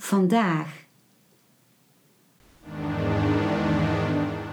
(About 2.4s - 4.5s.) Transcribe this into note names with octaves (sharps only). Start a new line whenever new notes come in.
E2 G#2 D#3 D4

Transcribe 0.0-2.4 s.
vandaag.